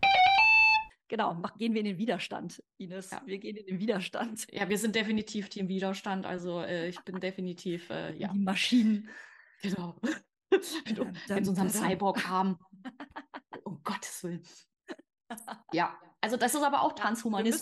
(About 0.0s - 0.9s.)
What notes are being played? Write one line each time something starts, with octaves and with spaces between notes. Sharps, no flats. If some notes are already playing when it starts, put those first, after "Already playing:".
G5
F#5
G5
A5